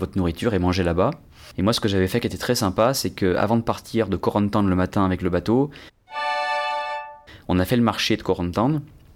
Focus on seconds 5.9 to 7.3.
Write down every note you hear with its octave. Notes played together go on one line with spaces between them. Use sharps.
D5 F#5 A5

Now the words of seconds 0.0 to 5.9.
votre nourriture et manger là-bas. Et moi, ce que j'avais fait qui était très sympa, c'est que avant de partir de Corentown le matin avec le bateau,